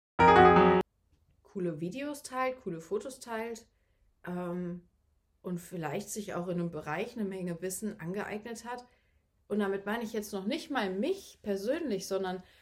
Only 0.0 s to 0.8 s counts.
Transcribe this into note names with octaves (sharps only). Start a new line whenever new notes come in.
F2 A#4
G#4
F2 F#4
G#4
F#3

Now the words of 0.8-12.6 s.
coole Videos teilt, coole Fotos teilt ähm, und vielleicht sich auch in einem Bereich eine Menge Wissen angeeignet hat. Und damit meine ich jetzt noch nicht mal mich persönlich, sondern